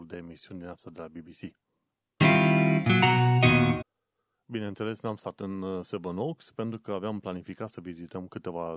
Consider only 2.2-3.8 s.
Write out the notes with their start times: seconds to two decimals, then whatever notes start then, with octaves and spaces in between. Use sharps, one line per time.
2.21 D#3 G3 C4 E4 F4
2.86 A#2 F#3
3.02 B2 F#4 F#5 A#5
3.43 D#2 A#2 D#3 B3 F#4 D#5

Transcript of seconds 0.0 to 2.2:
de emisiuni din asta de la BBC.